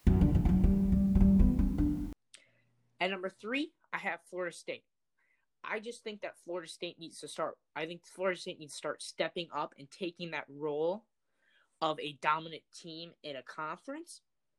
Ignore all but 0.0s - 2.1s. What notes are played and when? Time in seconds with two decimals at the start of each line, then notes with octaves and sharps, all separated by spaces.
0.07 F#2
0.21 D3
0.35 E3
0.45 E3
0.49 F#3
0.64 G3
0.92 G3
1.15 F#3
1.20 G3
1.39 B3
1.59 C#4
1.78 D4